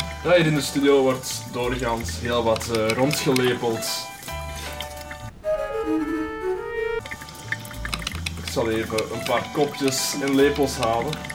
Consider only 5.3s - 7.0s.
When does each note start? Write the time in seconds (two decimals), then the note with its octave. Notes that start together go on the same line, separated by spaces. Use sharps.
5.44 G#4 D#5
5.57 C#5
5.72 A4
5.85 D#4
5.99 D4 A4
6.06 E4
6.14 D#4
6.41 F#4
6.56 G#4 A#4
6.74 A4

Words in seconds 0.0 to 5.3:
ja. Hier in de studio wordt doorgaans heel wat eh, rondgelepeld.